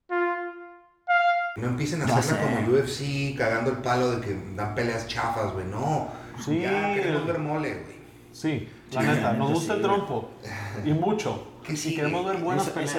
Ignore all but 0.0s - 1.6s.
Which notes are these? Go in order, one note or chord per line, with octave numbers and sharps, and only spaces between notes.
F4
F5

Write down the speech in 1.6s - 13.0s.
No empiecen a Ya hacerla sé. como UFC, cagando el palo de que dan peleas chafas, güey. No. Sí. Ya queremos ver mole, güey. Sí, la Sí, neta, nos gusta sí. el trompo. Y mucho. ¿Qué y sigue? queremos ver buenas esa peleas.